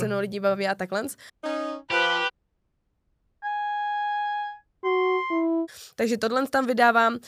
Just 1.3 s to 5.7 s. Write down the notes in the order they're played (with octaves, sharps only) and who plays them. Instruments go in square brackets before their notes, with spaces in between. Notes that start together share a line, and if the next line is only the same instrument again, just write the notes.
[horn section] C#4 D#4
[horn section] F3 [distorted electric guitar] G4 [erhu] B4
[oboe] G#5
[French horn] F#4 [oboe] C6
[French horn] E4